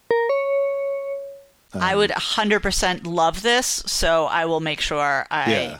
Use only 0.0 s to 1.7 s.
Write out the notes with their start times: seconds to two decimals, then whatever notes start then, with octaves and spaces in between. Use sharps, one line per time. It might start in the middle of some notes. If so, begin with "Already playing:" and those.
0.11 A#4
0.29 C#5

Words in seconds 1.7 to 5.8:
Um, I would 100% love this, so I will make sure I Yeah.